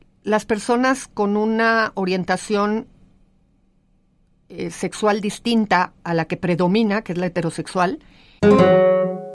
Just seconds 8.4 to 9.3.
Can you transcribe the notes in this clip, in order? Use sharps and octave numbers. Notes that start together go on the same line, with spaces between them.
G#3
C4
F#3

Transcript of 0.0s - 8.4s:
las personas con una orientación eh, sexual distinta a la que predomina, que es la heterosexual,